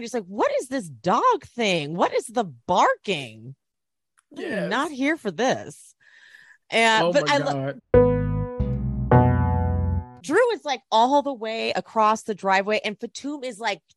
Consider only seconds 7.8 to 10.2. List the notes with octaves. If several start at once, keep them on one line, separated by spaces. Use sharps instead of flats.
G#1 B3
B1 C3 G#3
C2 F2 B2 A#3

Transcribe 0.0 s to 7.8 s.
She's like, What is this dog thing? What is the barking? I'm not here for this. And Oh but I God.